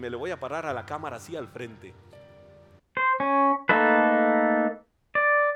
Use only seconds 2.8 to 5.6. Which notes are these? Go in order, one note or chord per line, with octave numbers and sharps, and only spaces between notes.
C5
C#4
A3 A#3 D#4 A4 B4
D5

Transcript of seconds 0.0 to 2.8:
me le voy a parar a la cámara así al frente.